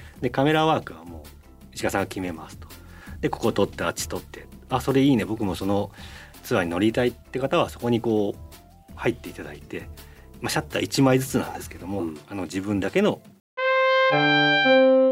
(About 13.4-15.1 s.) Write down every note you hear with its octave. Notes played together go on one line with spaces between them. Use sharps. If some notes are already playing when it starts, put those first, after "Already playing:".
C5
D3 G5
C4